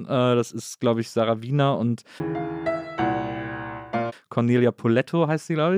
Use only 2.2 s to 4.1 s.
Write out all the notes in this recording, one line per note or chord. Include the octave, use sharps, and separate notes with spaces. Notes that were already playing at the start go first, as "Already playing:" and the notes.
Already playing: D#2 C#3 E3
F5
E5
C2 A#2 F#5
A#2 F5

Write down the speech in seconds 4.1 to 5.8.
Cornelia Poletto heißt sie, glaube